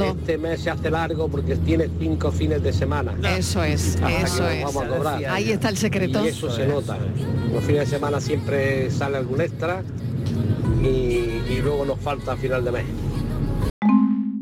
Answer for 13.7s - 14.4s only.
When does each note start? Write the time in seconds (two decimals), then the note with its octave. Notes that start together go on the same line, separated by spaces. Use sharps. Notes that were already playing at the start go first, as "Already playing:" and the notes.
13.82 G#3
13.85 A3
13.89 C4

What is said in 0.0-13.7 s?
Este mes se hace largo porque tiene cinco fines de semana. Eso es, Hasta que eso nos es. Vamos a cobrar. Ahí está el secreto. Y eso se nota. Los fines de semana siempre sale algún extra y, y luego nos falta a final de mes.